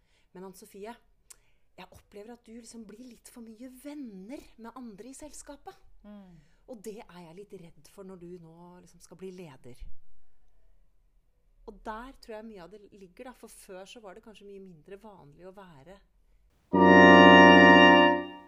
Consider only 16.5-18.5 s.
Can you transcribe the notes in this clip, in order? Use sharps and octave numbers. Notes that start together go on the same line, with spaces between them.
F#2 C4 D4 F4 D5 A#5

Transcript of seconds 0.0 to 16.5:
Men Ann Sofie, jeg opplever at du liksom blir litt for mye venner med andre i selskapet. Mm. Og det er jeg litt redd for når du nå liksom skal bli leder. Og der tror jeg mye av det ligger. Da. For før så var det kanskje mye mindre vanlig å være